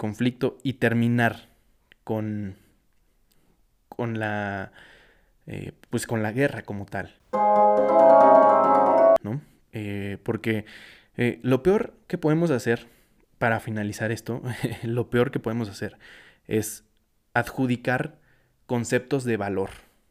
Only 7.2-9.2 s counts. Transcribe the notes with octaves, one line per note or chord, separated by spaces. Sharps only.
G#3 C5
G#3
C#3 C5
E4
C#3 D#4
C#4
C3 D#4
C#4
C3
C4
F#3 C#4
D#4
F#3 E4
F#4